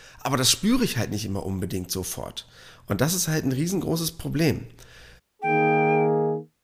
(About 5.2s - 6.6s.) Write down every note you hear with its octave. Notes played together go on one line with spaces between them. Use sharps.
D#3 A#3 D#4 G#4 G5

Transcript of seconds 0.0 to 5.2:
Aber das spüre ich halt nicht immer unbedingt sofort. Und das ist halt ein riesengroßes Problem.